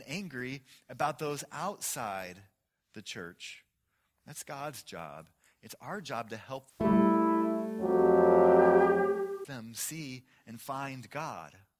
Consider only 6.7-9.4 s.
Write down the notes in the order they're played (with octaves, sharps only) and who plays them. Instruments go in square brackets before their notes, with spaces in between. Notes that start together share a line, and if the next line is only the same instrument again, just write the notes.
[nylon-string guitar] G3 A3 [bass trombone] E4
[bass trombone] F2 [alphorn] F#3 [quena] G4